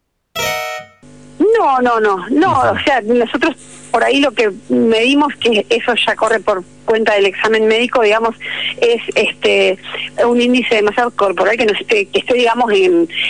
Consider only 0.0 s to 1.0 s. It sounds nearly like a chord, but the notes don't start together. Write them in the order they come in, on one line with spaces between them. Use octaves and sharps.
E5 A#4 D#5 F#5